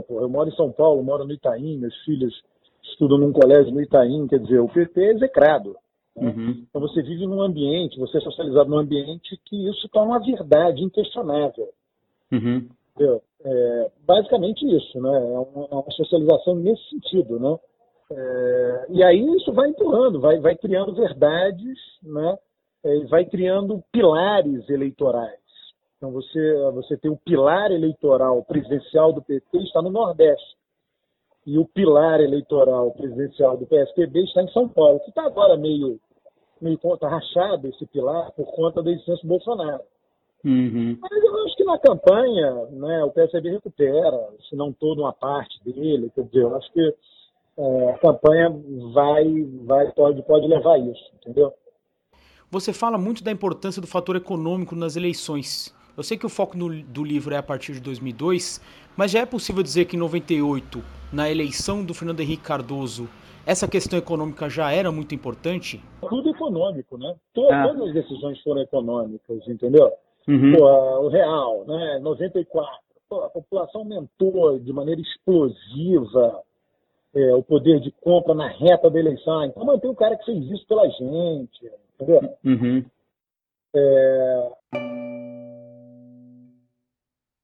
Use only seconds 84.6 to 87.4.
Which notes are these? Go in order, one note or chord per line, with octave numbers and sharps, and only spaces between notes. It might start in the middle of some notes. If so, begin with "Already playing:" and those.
B2 D5